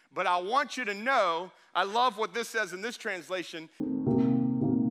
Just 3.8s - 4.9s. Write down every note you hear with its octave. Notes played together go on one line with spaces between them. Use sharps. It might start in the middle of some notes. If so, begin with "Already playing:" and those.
Already playing: D#3 A3 C4
C3 D#3 A#3
C3 D#3 A#3